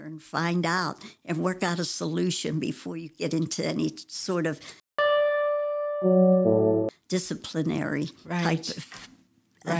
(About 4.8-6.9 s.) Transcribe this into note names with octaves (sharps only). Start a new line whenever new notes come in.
D5
F#3
A2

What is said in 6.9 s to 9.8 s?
disciplinary right. type of, right.